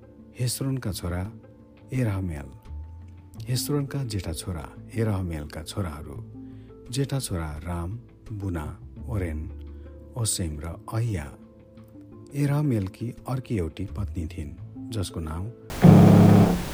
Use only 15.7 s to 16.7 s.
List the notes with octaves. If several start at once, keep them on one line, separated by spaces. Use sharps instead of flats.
G#2 D3 F3